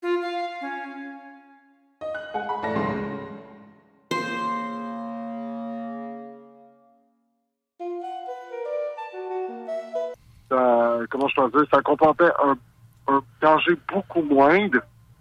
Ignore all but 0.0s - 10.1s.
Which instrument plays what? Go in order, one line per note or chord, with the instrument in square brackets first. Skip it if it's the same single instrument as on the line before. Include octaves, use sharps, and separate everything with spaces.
[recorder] F4
F5
C#4
[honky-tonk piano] D#5
F#6
G#3 F#5 G#5
B5
A1 A3 D5 A5 A#6
F#1 C#2 G#2 C#3 C6
[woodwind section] C#3 A#3 [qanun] C5
[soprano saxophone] F4
F#5
B4
A#4
D5
A5
F#4
F#4
A#3
E5
B4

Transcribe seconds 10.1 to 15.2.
euh, comment je ça comportait un, un danger beaucoup moindre.